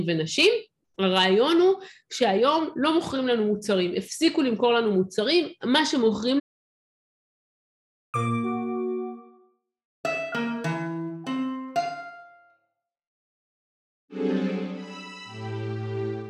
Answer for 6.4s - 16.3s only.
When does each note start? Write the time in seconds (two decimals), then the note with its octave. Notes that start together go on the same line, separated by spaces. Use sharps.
8.14 A#2 A#3 D6
8.43 F#4
10.05 E5
10.34 A#3
10.64 E3
11.27 C4
11.76 F5
14.08 F#3 G3 C4 D4 G#4 A4
14.71 B5 E6
15.24 A2 G4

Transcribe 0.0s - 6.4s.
ונשים. הרעיון הוא שהיום לא מוכרים לנו מוצרים, הפסיקו למכור לנו מוצרים, מה שמוכרים